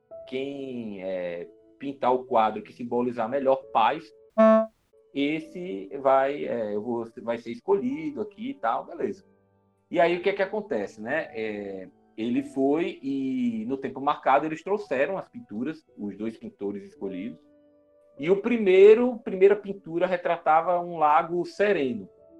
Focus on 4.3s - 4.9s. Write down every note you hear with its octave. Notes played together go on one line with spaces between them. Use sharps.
A3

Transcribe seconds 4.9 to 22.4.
esse vai, é, vou, vai ser escolhido aqui e tal, beleza. E aí o que é que acontece, né? É, ele foi e no tempo marcado eles trouxeram as pinturas, os dois pintores escolhidos. E o primeiro, primeira pintura retratava um lago sereno,